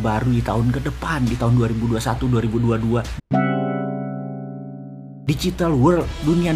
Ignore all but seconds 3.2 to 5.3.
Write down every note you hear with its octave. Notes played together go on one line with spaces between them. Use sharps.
C#3 G3 C4 E5 F#5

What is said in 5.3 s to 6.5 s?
Digital world, dunia